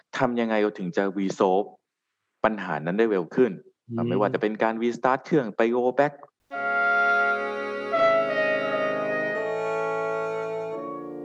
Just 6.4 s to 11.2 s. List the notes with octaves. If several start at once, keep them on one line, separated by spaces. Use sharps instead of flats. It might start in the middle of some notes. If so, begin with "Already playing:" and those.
B2 G#3 C#4 F5
C3 D#3 G#3 C#4 E5
D#5
D#5
A2 E3 A3 C#4
D3 F3 A#3 C#5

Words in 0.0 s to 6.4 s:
ทำยังไงเราถึงจะ resolve ปัญหานั้นได้เร็วขึ้น ไม่ว่าจะเป็นการ restart เครื่องไป rollback